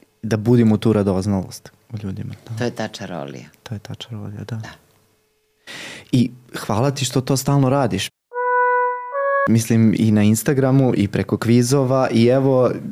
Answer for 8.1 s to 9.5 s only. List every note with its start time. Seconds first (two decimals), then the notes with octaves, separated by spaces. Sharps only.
8.34 B4
9.15 C#5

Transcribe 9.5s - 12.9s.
Mislim i na Instagramu i preko kvizova i evo